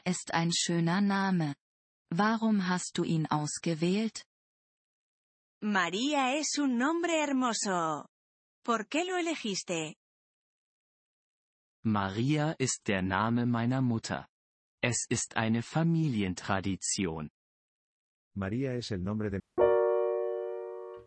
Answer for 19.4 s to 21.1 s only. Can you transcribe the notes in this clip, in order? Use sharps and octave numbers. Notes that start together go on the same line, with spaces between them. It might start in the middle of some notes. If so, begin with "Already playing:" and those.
F#4 A#4 D5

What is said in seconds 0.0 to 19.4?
ist ein schöner Name. Warum hast du ihn ausgewählt? María es un nombre hermoso. ¿Por qué lo elegiste? Maria ist der Name meiner Mutter. Es ist eine Familientradition. María es el nombre de